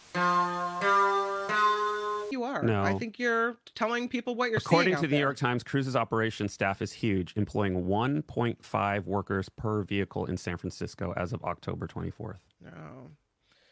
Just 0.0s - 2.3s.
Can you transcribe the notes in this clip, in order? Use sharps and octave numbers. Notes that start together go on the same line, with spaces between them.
F3
G3
G#3